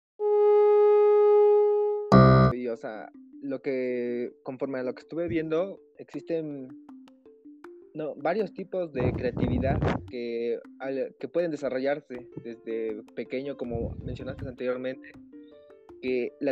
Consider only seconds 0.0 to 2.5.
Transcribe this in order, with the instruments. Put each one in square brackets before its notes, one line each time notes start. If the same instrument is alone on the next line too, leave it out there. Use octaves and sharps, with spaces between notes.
[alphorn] G#4
[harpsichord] C2